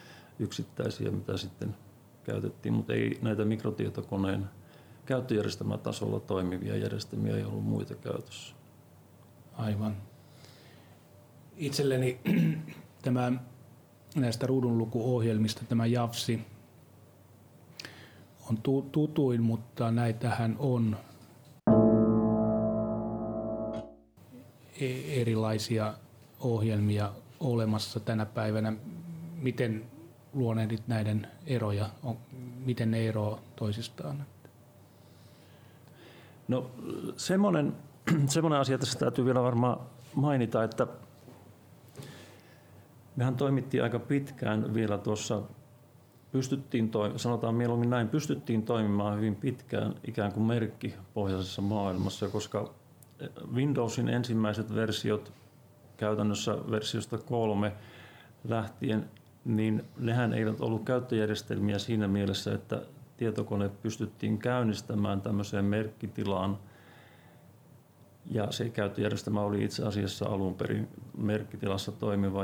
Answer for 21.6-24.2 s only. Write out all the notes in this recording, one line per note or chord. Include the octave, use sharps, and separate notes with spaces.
A#1 A2 A3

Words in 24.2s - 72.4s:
erilaisia ohjelmia olemassa tänä päivänä. Miten luonehdit näiden eroja? Miten ne eroavat toisistaan? No semmoinen, semmoinen asia tässä täytyy vielä varmaan mainita, että mehän toimittiin aika pitkään vielä tuossa, pystyttiin, sanotaan mieluummin näin, pystyttiin toimimaan hyvin pitkään ikään kuin merkkipohjaisessa maailmassa, koska Windowsin ensimmäiset versiot, käytännössä versiosta kolme lähtien, niin nehän eivät ollut käyttöjärjestelmiä siinä mielessä, että tietokone pystyttiin käynnistämään tämmöiseen merkkitilaan. Ja se käyttöjärjestelmä oli itse asiassa alun perin merkkitilassa toimiva.